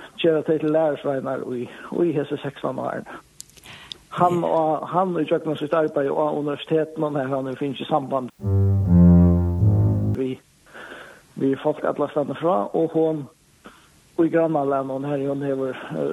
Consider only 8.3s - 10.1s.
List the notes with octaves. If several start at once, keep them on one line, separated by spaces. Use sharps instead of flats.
G2
F2
G#1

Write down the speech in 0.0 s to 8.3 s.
kjære til lærersveinar i, i hese seksvann og. Han og han og jag måste arbeid og universiteten og här han finnes i samband